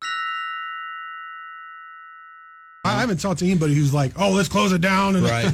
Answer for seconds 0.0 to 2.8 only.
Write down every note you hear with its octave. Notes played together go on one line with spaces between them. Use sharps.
E6 F#6 A#6 B6 F7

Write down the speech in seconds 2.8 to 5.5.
I haven't talked to anybody who's like, "Oh, let's close it down." And Right.